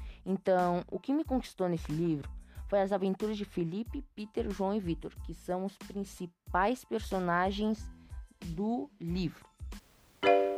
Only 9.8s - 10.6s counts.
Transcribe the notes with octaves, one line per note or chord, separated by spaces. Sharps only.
D4 G4 B4 D5 F5